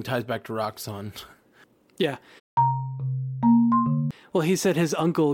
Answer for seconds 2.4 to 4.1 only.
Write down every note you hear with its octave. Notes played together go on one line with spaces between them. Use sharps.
C3 A#5
C3
A#3 A#5
C6
D3